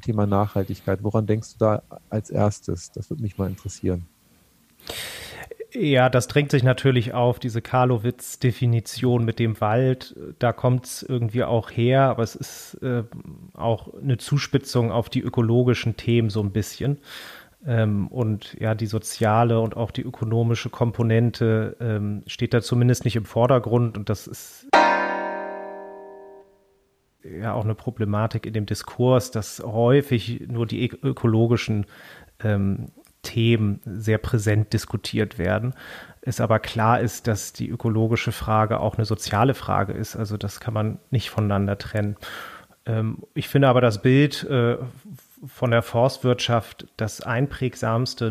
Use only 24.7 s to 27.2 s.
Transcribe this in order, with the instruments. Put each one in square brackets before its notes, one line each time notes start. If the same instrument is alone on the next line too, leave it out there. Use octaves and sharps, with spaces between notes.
[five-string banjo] G3 B3 C#4 D#4 F4